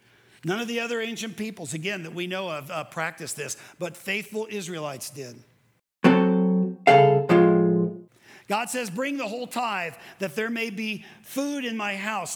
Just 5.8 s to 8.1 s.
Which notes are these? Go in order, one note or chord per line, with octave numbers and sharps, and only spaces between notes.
F#3 C4 F#4 A4
C2 A#2 C#3 G#4 A4 F5
A2 F3 G#3 F4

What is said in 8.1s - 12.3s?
God says, Bring the whole tithe that there may be food in my house.